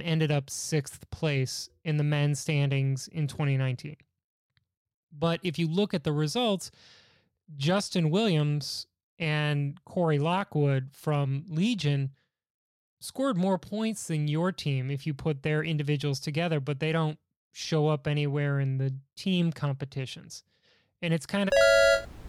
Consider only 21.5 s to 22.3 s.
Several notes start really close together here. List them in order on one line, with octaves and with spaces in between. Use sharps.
C#5 E5 F6